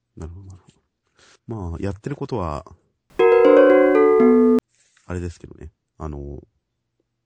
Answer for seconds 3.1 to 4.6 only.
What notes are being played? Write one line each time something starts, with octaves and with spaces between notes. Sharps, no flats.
F#4 A#4
B4
D4 C5
C#5
F#4
A4
B3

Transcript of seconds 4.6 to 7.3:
あれですけどね。あの、